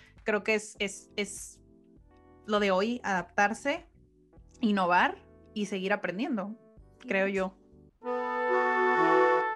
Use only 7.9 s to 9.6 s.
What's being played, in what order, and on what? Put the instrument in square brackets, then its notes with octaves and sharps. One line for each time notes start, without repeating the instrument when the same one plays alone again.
[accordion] B3 [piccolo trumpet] A4
[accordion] F#4
E3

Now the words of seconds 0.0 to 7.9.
creo que es, es, es lo de hoy, adaptarse, innovar y seguir aprendiendo, creo yo.